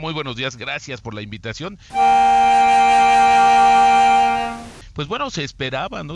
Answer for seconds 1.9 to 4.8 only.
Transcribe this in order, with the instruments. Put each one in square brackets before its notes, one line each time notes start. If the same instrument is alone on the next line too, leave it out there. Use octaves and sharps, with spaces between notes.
[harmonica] A#3 G5